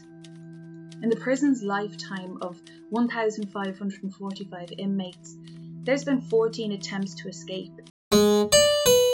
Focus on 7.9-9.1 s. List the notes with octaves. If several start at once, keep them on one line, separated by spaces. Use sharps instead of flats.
G#3
D5
B4